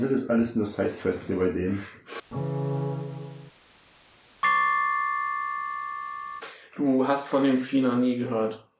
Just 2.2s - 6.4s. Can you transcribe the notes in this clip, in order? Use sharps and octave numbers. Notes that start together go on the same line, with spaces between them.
C#3 E3
C#6 D6 A6 C7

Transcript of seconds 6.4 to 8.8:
Du hast von dem Vieh noch nie gehört.